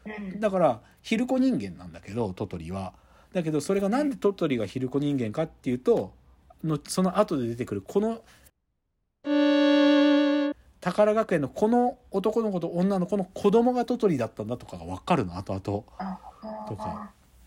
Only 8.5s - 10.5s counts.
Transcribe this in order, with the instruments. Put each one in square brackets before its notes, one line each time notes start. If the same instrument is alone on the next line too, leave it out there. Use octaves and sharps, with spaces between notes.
[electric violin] D4 C#5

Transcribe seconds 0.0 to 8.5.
だから、ヒルコ人間なんだけど、トトリは。だけど、それがなんでトトリがヒルコ人間かっていうと、の、その後で出てくる、この、